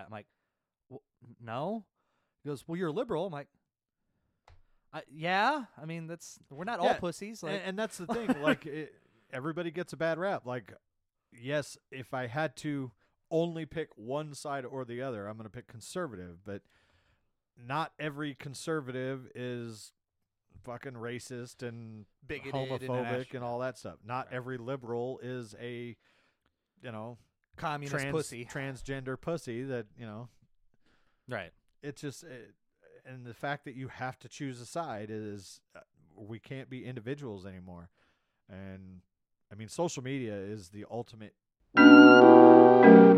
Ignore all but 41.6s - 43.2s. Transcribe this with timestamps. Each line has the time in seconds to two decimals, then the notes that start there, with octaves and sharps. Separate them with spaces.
41.77 B2 A#3 C#4 D4 F6
42.22 E4 G4
42.83 F#3 A3 C#4 A#4